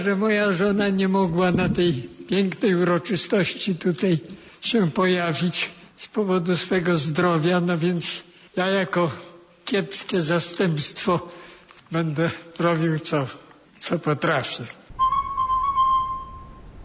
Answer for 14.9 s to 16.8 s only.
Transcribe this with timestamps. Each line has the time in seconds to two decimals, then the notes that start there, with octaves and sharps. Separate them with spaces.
14.99 C6
15.11 C#6
15.36 C6
15.49 C6
15.62 C#6
15.75 C6